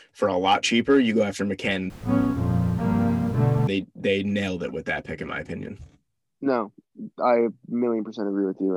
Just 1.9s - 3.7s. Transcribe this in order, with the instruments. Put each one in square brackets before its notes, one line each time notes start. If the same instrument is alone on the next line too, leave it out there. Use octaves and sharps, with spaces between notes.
[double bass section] A1 A2 F#3 B3 C#4
G1 F2 A#2 F3
G2 C3 F3 G3 A#3
B2 D3 A3